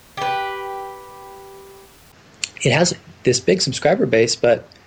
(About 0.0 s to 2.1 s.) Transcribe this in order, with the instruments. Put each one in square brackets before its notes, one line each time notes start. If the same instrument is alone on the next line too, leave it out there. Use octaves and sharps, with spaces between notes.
[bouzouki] G4 B4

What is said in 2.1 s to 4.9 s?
it has this big subscriber base but